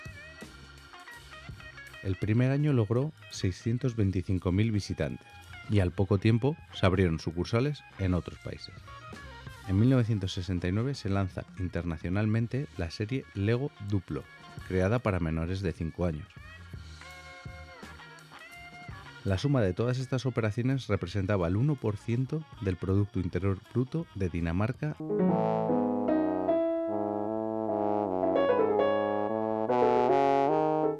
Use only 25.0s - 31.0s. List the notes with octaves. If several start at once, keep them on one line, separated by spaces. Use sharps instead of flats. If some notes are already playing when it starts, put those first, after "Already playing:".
Already playing: D#3
G#3
F#3
A2 E3
G#2 B3
F#2 D#4
E4
G#2
A2
G#2 E4
F#2
E4
C#5
G#2 B4
A4
G#4
C#5
A2
B2 B4
A4
G#4
C#3 F#4
D#3 G#4
A4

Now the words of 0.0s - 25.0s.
El primer año logró 625.000 visitantes y al poco tiempo se abrieron sucursales en otros países. En 1969 se lanza internacionalmente la serie Lego Duplo, creada para menores de 5 años. La suma de todas estas operaciones representaba el 1% del Producto Interior Bruto de Dinamarca